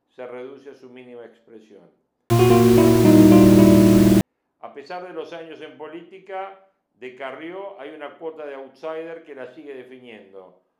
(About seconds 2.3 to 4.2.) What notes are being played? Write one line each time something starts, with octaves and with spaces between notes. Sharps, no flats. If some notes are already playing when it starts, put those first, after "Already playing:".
Already playing: A#2 F4
F#4
A#3 F4
A#2 E4
G3 D#4
G3 F4
G3 E4